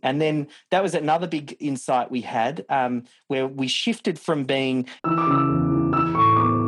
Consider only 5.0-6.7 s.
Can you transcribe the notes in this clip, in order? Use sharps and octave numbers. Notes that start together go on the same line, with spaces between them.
E3 E6
D6
C#3 E6
E2
E3
E3 E6
A2 C#6
B3 D6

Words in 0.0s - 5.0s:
And then that was another big insight we had um, where we shifted from being